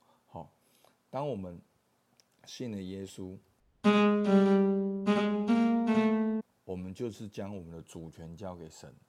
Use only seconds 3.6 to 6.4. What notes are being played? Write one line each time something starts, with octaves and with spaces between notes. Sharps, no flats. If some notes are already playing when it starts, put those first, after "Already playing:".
G#3
G3
G#3
A#3
A3